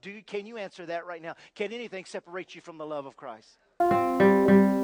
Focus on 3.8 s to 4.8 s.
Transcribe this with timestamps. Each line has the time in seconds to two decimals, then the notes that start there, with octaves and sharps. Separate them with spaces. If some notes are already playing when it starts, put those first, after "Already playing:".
Already playing: F4
3.91 C4
4.20 G3
4.48 G3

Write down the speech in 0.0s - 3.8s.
Do you, can you answer that right now? Can anything separate you from the love of Christ?